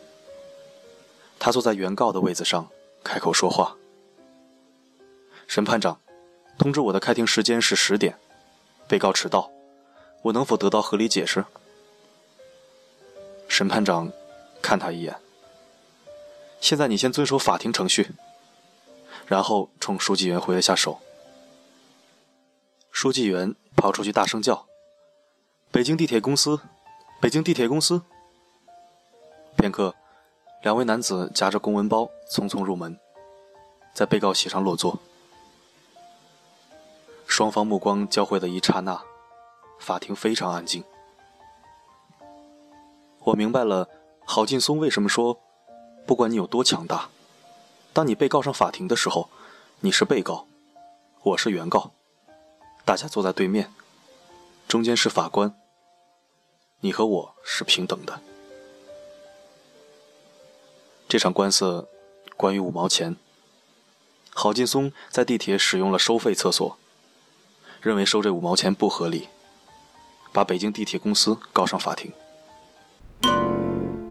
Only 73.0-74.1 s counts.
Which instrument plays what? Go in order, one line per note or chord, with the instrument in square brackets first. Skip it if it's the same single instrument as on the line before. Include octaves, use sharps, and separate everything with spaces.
[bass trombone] F#1 [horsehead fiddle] A3 F4 [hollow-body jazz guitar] B3 F#4 D5 [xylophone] C6